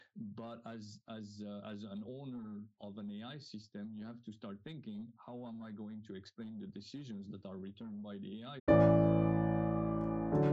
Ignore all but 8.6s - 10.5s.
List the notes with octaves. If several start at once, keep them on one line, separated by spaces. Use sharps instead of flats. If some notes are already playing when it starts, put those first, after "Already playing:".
A1 A2 E3 D5
D3 F#3